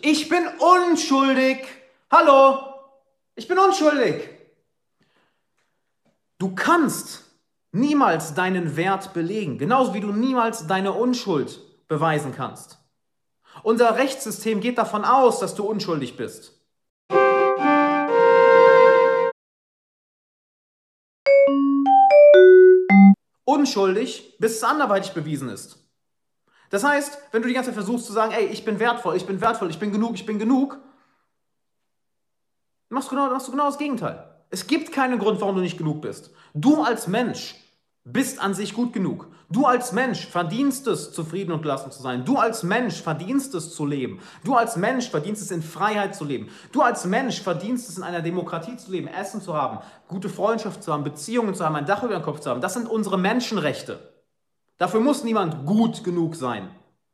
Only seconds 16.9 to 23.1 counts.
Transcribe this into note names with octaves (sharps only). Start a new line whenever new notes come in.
G4 C5
D4 G5
A#4 C5
C#5
C#4
G5
D5
F#4
G3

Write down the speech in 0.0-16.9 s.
Ich bin unschuldig. Hallo? Ich bin unschuldig. Du kannst niemals deinen Wert belegen, genauso wie du niemals deine Unschuld beweisen kannst. Unser Rechtssystem geht davon aus, dass du unschuldig bist.